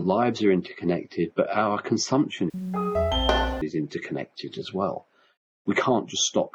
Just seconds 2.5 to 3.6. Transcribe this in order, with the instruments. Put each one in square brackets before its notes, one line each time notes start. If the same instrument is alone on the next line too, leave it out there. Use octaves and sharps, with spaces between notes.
[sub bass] F#3
[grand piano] G#4 D#6
[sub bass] E2 [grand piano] E5
[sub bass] A#1 [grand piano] C4 A5 G7
[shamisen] D4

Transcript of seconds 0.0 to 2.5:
lives are interconnected, but our consumption